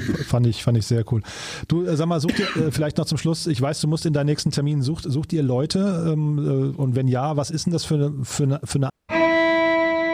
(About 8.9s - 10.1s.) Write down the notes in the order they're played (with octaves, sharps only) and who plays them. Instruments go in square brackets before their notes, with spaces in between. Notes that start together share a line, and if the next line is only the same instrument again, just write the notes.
[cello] E4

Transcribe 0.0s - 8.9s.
fand ich, fand ich sehr cool. Du, äh, sag mal, sucht ihr äh, vielleicht noch zum Schluss, ich weiß, du musst in deinen nächsten Termin, sucht, sucht ihr Leute? Ähm, äh, und wenn ja, was ist denn das für eine, für eine, für eine